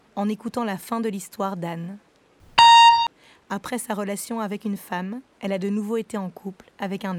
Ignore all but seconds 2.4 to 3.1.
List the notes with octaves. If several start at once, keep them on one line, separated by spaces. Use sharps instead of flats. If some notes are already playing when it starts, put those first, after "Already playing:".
A#5